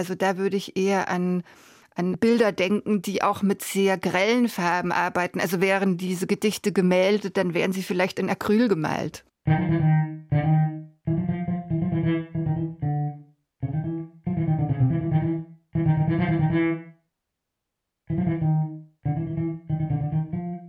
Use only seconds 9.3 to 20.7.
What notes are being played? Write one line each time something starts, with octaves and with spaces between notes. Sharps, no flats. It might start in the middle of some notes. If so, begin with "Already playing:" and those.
D#3
F3
E3
D#3
D3
D#3
E3
F3
F3
F3
E3
F3
E3
E3
E3
D#3
E3
D3
C#3
D#3
E3
F3
E3
D#3
D3
C#3
C3
E3
E3
D#3
E3
E3
D#3
D#3
E3
F3
E3
D#3
E3
E3
F3
E3
D#3
D3
E3
E3
E3
D#3
D#3
D3
D3
D#3
F3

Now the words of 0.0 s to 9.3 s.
Also da würde ich eher an an Bilder denken, die auch mit sehr grellen Farben arbeiten. Also wären diese Gedichte gemäldet, dann wären sie vielleicht in Acryl gemalt.